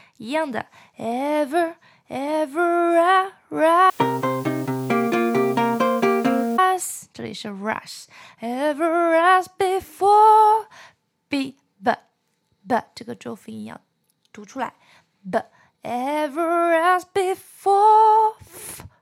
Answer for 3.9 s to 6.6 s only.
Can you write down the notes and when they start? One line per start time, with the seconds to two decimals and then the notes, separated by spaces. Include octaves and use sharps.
4.00 C3 A#4
4.23 C3 C5
4.45 C3 D#4
4.67 C3
4.90 A#3 G4
5.12 A#3 F4
5.35 C3 G4
5.57 A#3 A#4
5.80 A#3 C5
6.02 A#3 G4
6.24 A#3 C4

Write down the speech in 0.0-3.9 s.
一样的。Ever, ever as，